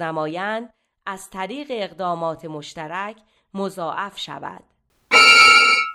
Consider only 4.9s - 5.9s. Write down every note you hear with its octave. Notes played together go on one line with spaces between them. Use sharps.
E6 F6 C#7 D7